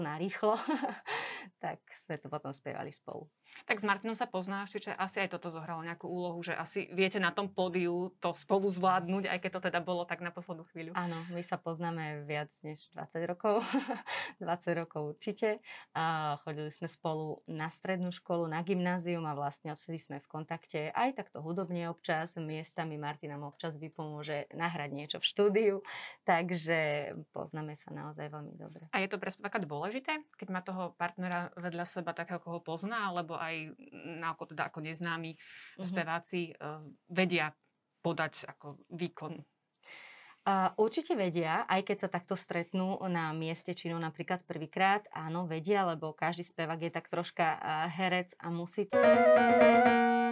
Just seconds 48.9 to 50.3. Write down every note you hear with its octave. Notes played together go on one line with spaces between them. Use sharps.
B3 C#5
A#3 D#5
B3 F5
D#5
A#3 F#5
B3 F5
A#3 D#5
B3 F5
A#3 F#5